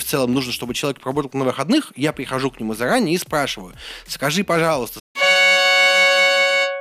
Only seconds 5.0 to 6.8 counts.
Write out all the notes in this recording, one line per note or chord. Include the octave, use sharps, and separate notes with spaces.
C#5 F#5